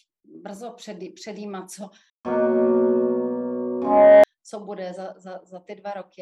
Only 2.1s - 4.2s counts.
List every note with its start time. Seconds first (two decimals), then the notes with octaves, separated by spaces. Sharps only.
2.25 B2 F#3 A#3
3.82 C#3 G#3 D#4